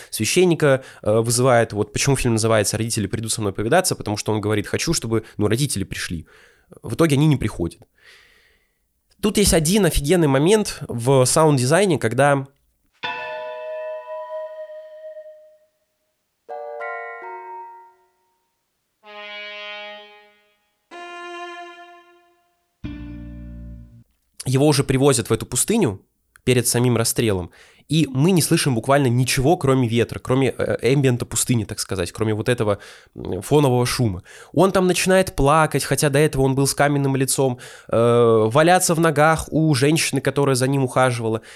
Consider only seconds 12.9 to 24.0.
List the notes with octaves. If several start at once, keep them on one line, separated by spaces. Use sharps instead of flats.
B4 F5 A5
D#5
A#4 D5 F#5 G#5
F5 C6 F6 A#6 B6 C#7
F#4 A#5
G#3
F4
A#1 D4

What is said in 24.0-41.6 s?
его уже привозят в эту пустыню перед самим расстрелом, и мы не слышим буквально ничего, кроме ветра, кроме э, эмбиента пустыни, так сказать, кроме вот этого фонового шума. Он там начинает плакать, хотя до этого он был с каменным лицом, э, валяться в ногах у женщины, которая за ним ухаживала.